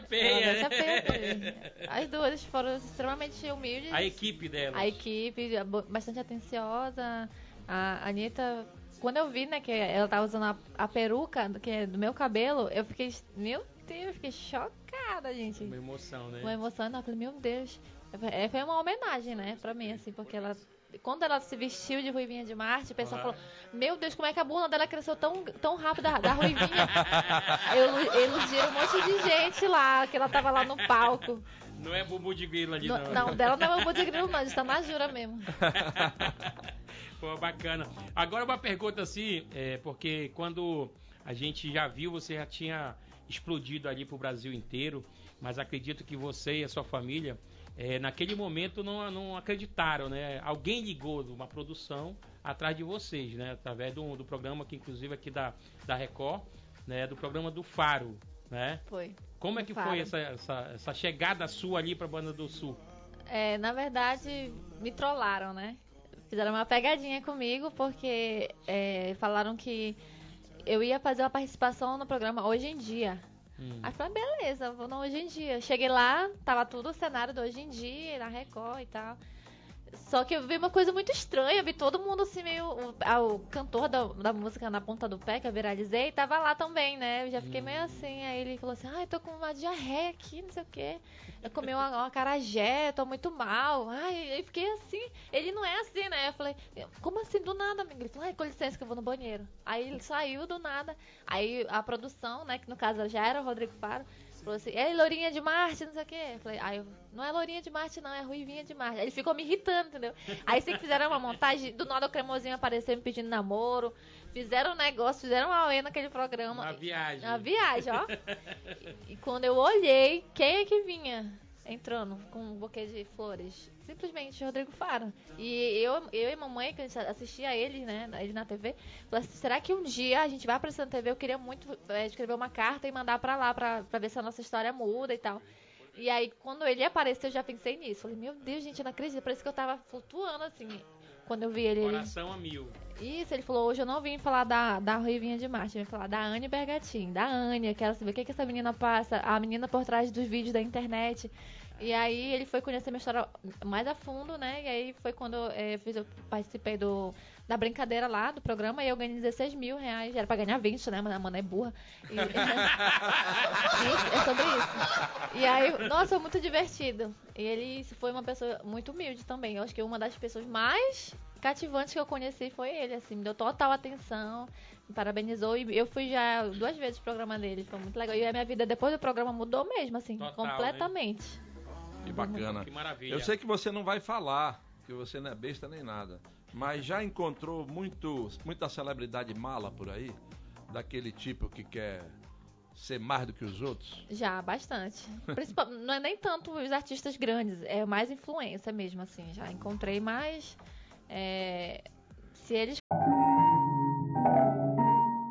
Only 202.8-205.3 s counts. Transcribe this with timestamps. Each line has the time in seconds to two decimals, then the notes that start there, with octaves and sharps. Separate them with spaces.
202.91 E3 F#5
203.01 G5
203.06 C#4 A#5
203.22 C#4 A#5
203.37 E3 A#5
203.53 C#3
203.68 C#3
203.84 C#3
203.99 E3
204.15 B3 G5
204.25 F#5
204.31 C#3 E5
204.46 G3
204.62 C#3
204.77 A#3 A#5